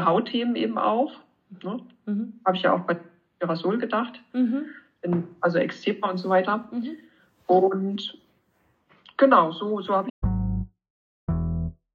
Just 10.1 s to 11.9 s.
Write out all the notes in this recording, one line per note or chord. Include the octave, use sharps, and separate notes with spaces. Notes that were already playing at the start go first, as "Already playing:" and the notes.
G#1 G#2 F#3
E1 E2 E3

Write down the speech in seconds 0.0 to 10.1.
Hautthemen eben auch. Ne? Mhm. Habe ich ja auch bei Aerosol gedacht. Mhm. In, also Exzema und so weiter. Mhm. Und genau, so, so habe